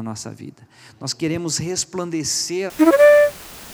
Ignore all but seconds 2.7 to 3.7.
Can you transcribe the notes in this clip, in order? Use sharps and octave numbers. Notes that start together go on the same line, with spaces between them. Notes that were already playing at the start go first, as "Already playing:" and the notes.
D#4
E4
C#5
D5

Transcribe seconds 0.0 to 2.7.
nossa vida. Nós queremos resplandecer